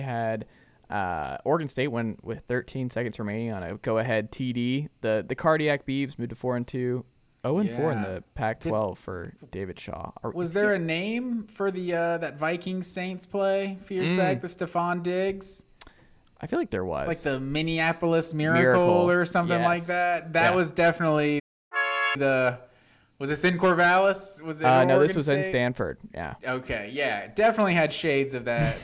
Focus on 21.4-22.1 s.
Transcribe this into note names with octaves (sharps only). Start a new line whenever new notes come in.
F4 A4 C#5